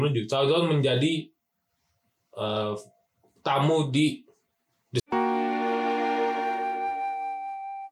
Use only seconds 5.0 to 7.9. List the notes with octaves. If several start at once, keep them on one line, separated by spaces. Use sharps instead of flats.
A#3 D4 F4 F#4 A#4 G5 A#5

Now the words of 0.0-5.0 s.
menuju calon menjadi eh, tamu di di